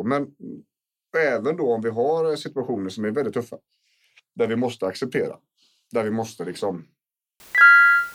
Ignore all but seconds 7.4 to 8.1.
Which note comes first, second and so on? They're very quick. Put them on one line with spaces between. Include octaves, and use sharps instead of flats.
B6 G#6 F6